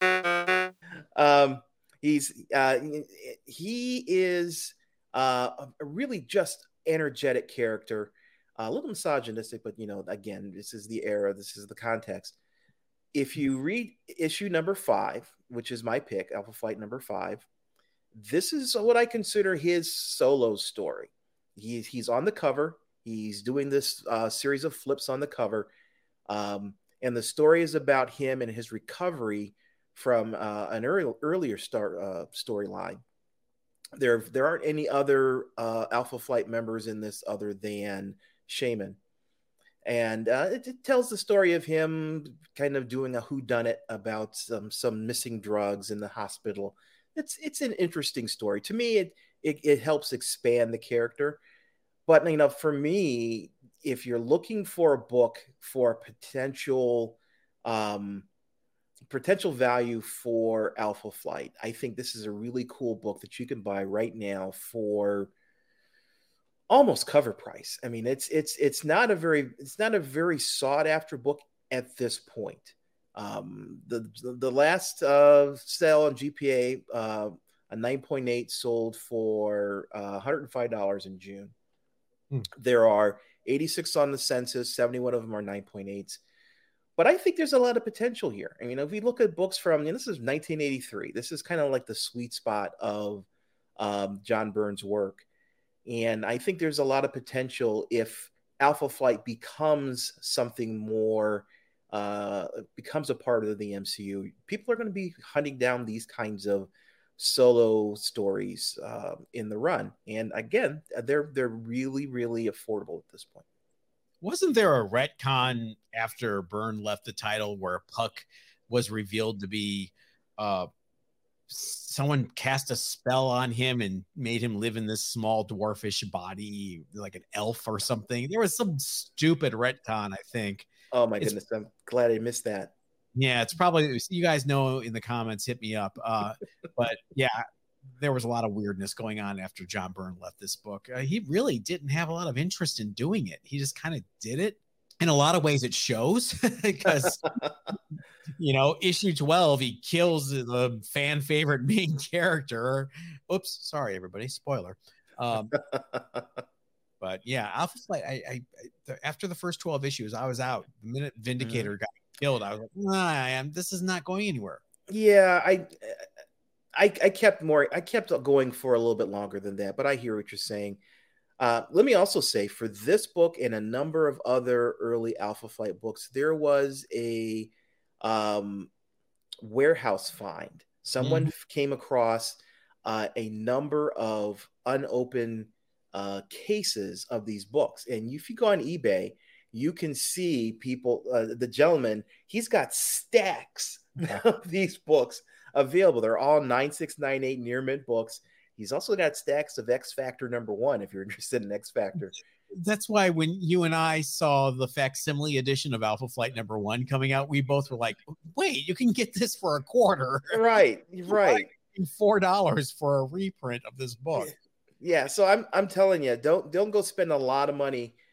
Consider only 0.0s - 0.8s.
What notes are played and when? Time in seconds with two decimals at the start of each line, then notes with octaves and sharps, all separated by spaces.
0.01 F#3
0.24 F3
0.48 F#3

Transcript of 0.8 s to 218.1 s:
Um, he's uh, he is uh, a really just energetic character, a little misogynistic, but you know, again, this is the era, this is the context. If you read issue number five, which is my pick, Alpha Flight number five, this is what I consider his solo story. He's on the cover. He's doing this uh, series of flips on the cover, um, and the story is about him and his recovery from uh, an early, earlier uh, storyline. There, there aren't any other uh, Alpha Flight members in this other than Shaman, and uh, it, it, tells the story of him kind of doing a whodunit about some some missing drugs in the hospital. It's it's an interesting story to me. It it, it helps expand the character, but you know, for me, if you're looking for a book for potential um, potential value for Alpha Flight. I think this is a really cool book that you can buy right now for almost cover price. I mean, it's it's it's not a very it's not a very sought after book at this point. Um, the the last uh, sale on GPA, uh, a 9.8 sold for uh, $105 in June. Hmm. There are 86 on the census, 71 of them are 9.8s. But I think there's a lot of potential here. I mean, if we look at books from, this is 1983. This is kind of like the sweet spot of um, John Byrne's work. And I think there's a lot of potential if Alpha Flight becomes something more, uh, becomes a part of the MCU. People are going to be hunting down these kinds of solo stories uh, in the run. And again, they're they're really really affordable at this point wasn't there a retcon after Byrne left the title where Puck was revealed to be uh someone cast a spell on him and made him live in this small dwarfish body like an elf or something. There was some stupid retcon, I think. Oh my it's, goodness, I'm glad I missed that. Yeah, it's probably you guys know in the comments, hit me up. Uh, but yeah, there was a lot of weirdness going on after John Byrne left this book. Uh, he really didn't have a lot of interest in doing it. He just kind of did it. In a lot of ways, it shows because, you know, issue 12, he kills the fan favorite main character. Oops, sorry, everybody. Spoiler. Um, but yeah, Alpha Flight, I, I, I, after the first 12 issues, I was out. The minute Vindicator mm-hmm. got killed, I was like, nah, I am, this is not going anywhere. Yeah, I I, I kept more. I kept going for a little bit longer than that, but I hear what you're saying. Uh, let me also say for this book and a number of other early Alpha Flight books, there was a um, warehouse find. Someone mm. came across uh, a number of unopened uh, cases of these books, and if you go on eBay, you can see people. Uh, the gentleman, he's got stacks of these books available. They're all 9698 near mint books. He's also got stacks of X Factor number one if you're interested in X Factor. That's why when you and I saw the facsimile edition of Alpha Flight number one coming out, we both were like, wait, you can get this for a quarter. Right, right. Four dollars for a reprint of this book. Yeah, so I'm I'm telling you, don't don't go spend a lot of money